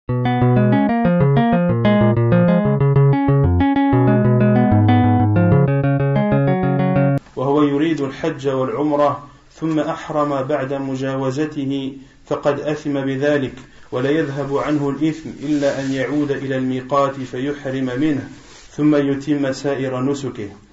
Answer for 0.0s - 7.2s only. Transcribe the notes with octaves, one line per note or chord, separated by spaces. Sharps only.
B2
B3
B2
G#3
C#4
A#3
F3
C#3
A#3
F3
A#2
G#3
A#2
A#2
F3
G#3
C#3
C#3
C#3
C#4
C#3
F2
C#4
C#4
B2
G#3
B2
G#3
B3
G#2
B3
G#2
G#2
F3
C#3
C#3
C#3
C#3
G#3
C#3
F#3
C#3
F#3
C#3